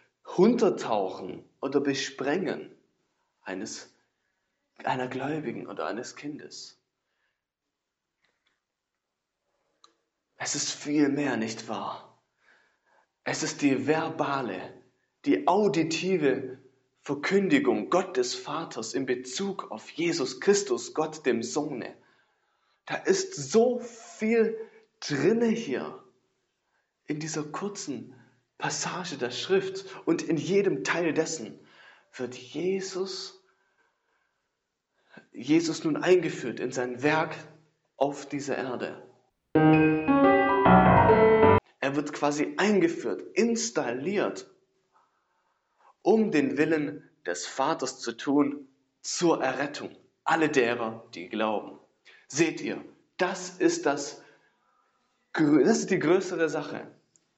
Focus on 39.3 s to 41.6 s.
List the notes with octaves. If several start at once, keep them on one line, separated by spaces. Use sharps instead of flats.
D#3
D#7
C#4
G4
B5
B1
G1
A#5
A3
G2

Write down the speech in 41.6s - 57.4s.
Er wird quasi eingeführt, installiert um den Willen des Vaters zu tun zur Errettung alle derer, die glauben. Seht ihr, das ist das, das ist die größere Sache.